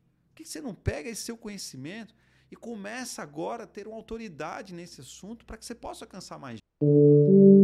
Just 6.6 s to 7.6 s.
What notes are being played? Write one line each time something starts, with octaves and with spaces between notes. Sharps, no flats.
D3
G3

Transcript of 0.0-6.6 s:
Por que você não pega esse seu conhecimento e começa agora a ter uma autoridade nesse assunto para que você possa alcançar mais